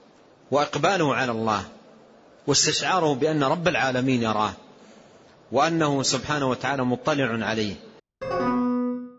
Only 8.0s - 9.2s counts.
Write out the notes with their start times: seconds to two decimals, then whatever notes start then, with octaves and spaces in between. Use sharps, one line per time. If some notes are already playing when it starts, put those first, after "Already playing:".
8.22 C5
8.31 F#4
8.40 B3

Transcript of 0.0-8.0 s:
وإقباله على الله واستشعاره بأن رب العالمين يراه وأنه سبحانه وتعالى مطلع عليه